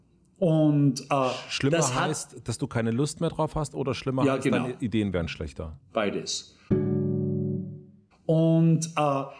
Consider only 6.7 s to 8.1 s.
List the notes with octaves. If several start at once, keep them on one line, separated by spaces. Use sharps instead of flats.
G#2 D3 F#3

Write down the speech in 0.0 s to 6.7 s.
Und äh, schlimmer das heißt, dass du keine Lust mehr drauf hast oder schlimmer ja, heißt, genau. deine Ideen werden schlechter? Beides.